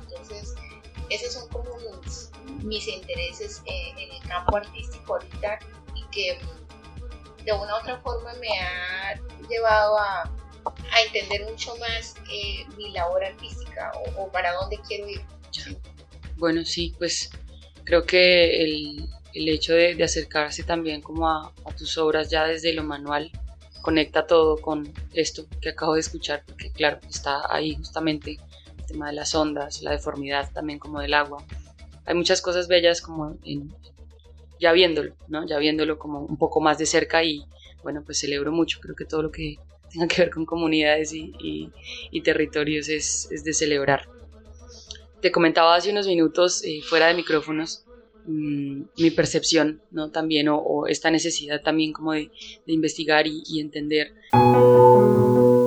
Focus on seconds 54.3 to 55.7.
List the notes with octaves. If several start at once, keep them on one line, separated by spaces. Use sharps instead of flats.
B2 G#5
B3
B2 A5
G#3
B2
B3